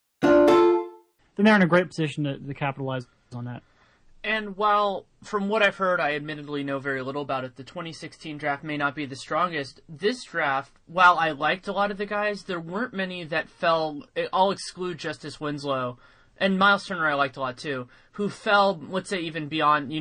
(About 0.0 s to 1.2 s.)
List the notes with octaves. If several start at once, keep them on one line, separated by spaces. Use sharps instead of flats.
D4 F4
F4 A4